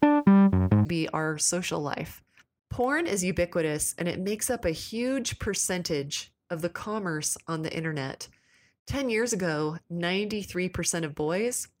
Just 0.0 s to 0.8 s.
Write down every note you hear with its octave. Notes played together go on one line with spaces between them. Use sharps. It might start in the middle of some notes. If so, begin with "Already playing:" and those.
D4
G3
F#2
G#2